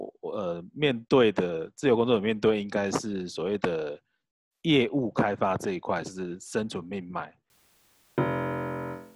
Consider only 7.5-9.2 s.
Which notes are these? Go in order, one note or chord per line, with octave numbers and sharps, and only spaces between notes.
F1